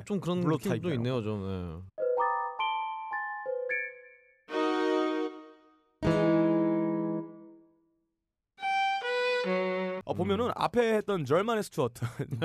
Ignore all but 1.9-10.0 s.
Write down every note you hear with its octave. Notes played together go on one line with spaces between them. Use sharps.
B4 C5 D#5
G5 A#5 B5 D6 D#6 A6
A5 C6 D7 G7
G#5 C6 A6
B4 C5
G#6 A6 C#7 D7
D#4 F#4 A#4
E3 G#3 D#4
G5
B4
F#3